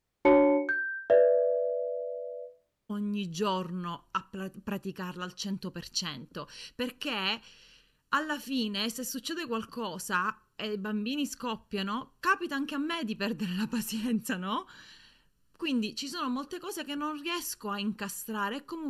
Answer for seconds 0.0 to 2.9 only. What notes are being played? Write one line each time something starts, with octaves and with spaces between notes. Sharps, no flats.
D4 F#4 C#5 A5 C#7
G6
B4 D5 E5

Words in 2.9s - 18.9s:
ogni giorno a pr- praticarla al 100% perché alla fine se succede qualcosa e i bambini scoppiano, capita anche a me di perdere la pazienza, no? Quindi ci sono molte cose che non riesco a incastrare. È come